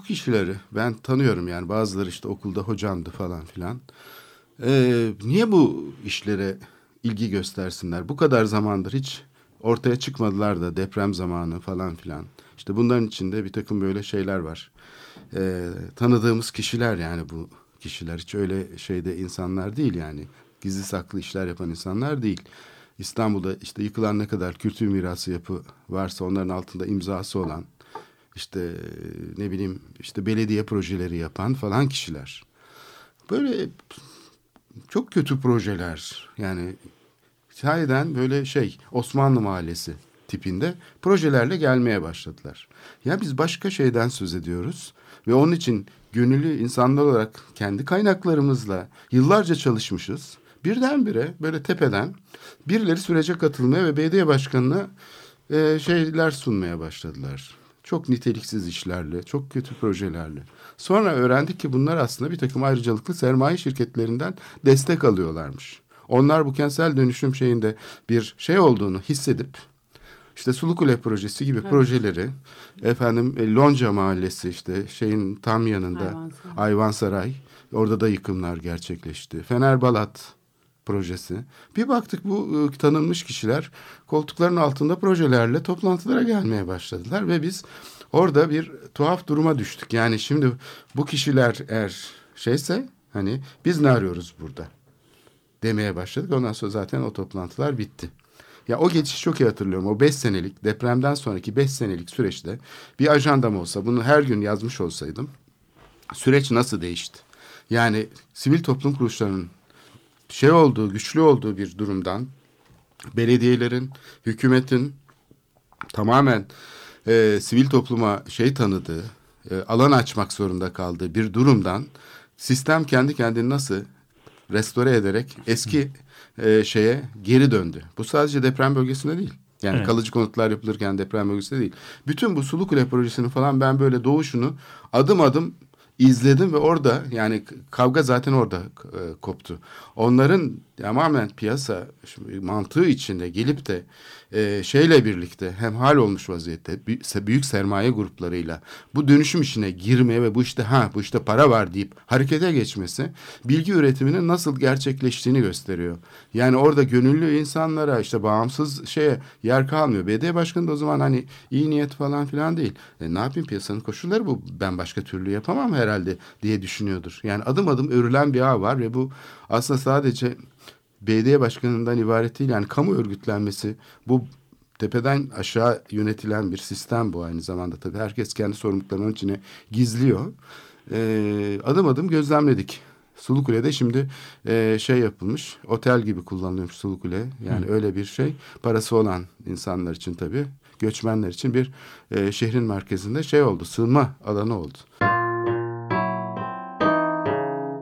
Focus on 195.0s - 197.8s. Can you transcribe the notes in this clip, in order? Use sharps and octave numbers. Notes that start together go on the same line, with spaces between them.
A#2 F4
A#2
F#3 E4
C4
E3 D#4
C#3